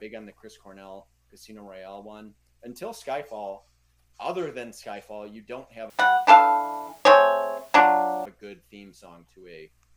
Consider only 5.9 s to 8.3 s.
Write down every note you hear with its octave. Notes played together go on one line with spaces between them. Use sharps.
G3 F#5
E3 D4 A4 F5
A3 C4 G#4 C#5
F#3 D4 F4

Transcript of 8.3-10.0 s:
a good theme song to a